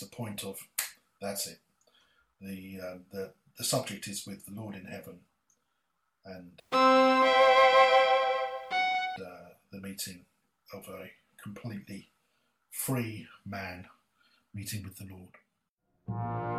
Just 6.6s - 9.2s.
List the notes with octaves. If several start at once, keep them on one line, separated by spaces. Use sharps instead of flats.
C4 C5 E6
E5 G5
F#5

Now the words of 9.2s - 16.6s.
uh, the meeting of a completely free man meeting with the Lord.